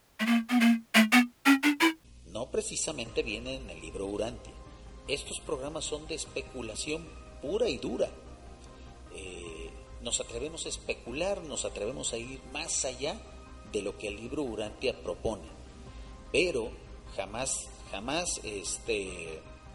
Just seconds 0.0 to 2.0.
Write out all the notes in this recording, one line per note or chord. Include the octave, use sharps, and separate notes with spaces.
A3
A#3
B3
A#3
A3
B3
C#4
D4
E4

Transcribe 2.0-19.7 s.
no precisamente vienen en el libro Urantia. Estos programas son de especulación pura y dura. Eh, nos atrevemos a especular, nos atrevemos a ir más allá de lo que el libro Urantia propone. Pero jamás, jamás este,